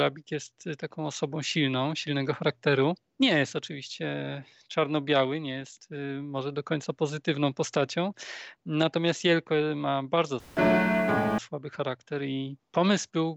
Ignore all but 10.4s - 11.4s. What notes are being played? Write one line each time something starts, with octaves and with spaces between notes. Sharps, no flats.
D3 F#3 A3 E4
A2 G#3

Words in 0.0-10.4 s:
Rabik jest taką osobą silną, silnego charakteru. Nie jest oczywiście czarno-biały, nie jest y, może do końca pozytywną postacią, natomiast Jelko ma bardzo